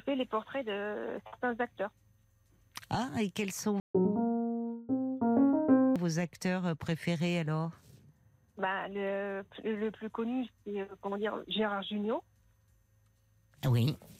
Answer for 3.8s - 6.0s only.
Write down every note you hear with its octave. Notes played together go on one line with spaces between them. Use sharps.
F#3
G#3
A#3
C4
A#3
C#4
D#4
C4